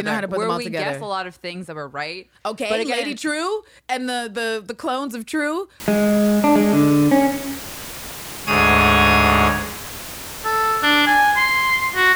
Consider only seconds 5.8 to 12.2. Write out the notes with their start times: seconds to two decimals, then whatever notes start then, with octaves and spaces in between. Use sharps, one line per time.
5.88 G#3
6.44 D4
6.56 G#3
6.73 D3
7.11 C#4
8.47 D2 G#2 G#4 C#5 D#6 G#6
10.45 A4
10.82 D4
11.07 G#5
11.37 C6
11.96 F#4